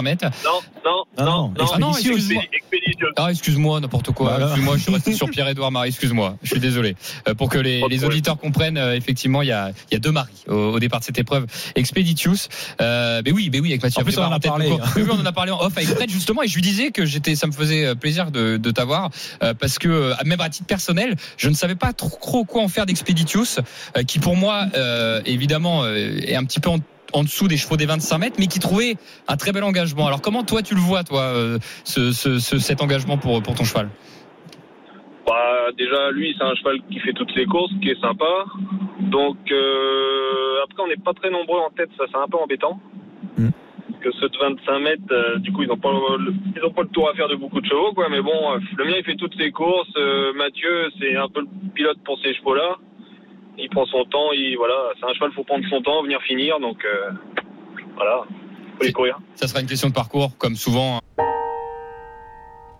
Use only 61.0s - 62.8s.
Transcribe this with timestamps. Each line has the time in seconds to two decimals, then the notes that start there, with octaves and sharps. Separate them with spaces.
61.18 A#4 D#5 G5 A5 A#5